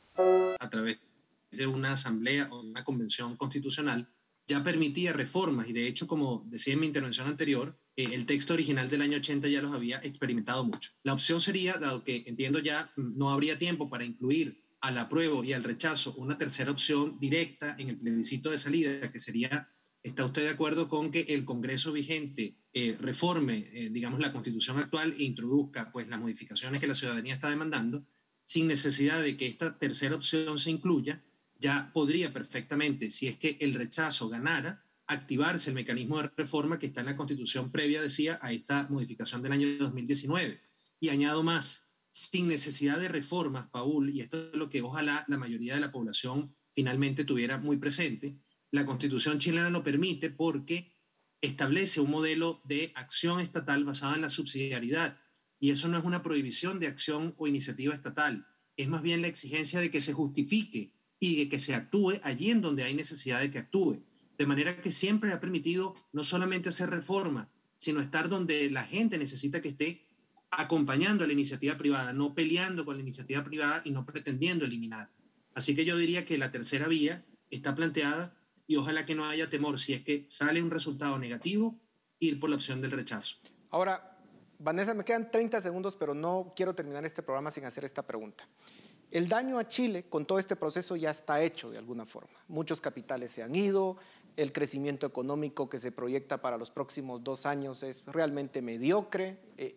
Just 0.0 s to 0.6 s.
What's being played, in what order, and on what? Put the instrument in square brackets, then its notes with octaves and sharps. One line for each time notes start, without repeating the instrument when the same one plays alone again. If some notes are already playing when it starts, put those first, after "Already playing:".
[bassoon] F#3 [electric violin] E5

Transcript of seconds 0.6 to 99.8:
A través de una asamblea o una convención constitucional, ya permitía reformas y de hecho, como decía en mi intervención anterior, eh, el texto original del año 80 ya los había experimentado mucho. La opción sería, dado que entiendo ya no habría tiempo para incluir al apruebo y al rechazo una tercera opción directa en el plebiscito de salida, que sería ¿Está usted de acuerdo con que el Congreso vigente eh, reforme, eh, digamos, la constitución actual e introduzca pues, las modificaciones que la ciudadanía está demandando, sin necesidad de que esta tercera opción se incluya? Ya podría perfectamente, si es que el rechazo ganara, activarse el mecanismo de reforma que está en la constitución previa, decía, a esta modificación del año 2019. Y añado más, sin necesidad de reformas, Paul, y esto es lo que ojalá la mayoría de la población finalmente tuviera muy presente, la constitución chilena lo permite porque establece un modelo de acción estatal basado en la subsidiariedad. Y eso no es una prohibición de acción o iniciativa estatal, es más bien la exigencia de que se justifique y de que se actúe allí en donde hay necesidad de que actúe. De manera que siempre ha permitido no solamente hacer reforma, sino estar donde la gente necesita que esté acompañando a la iniciativa privada, no peleando con la iniciativa privada y no pretendiendo eliminar. Así que yo diría que la tercera vía está planteada y ojalá que no haya temor, si es que sale un resultado negativo, ir por la opción del rechazo. Ahora, Vanessa, me quedan 30 segundos, pero no quiero terminar este programa sin hacer esta pregunta. El daño a Chile con todo este proceso ya está hecho de alguna forma. Muchos capitales se han ido, el crecimiento económico que se proyecta para los próximos dos años es realmente mediocre, eh,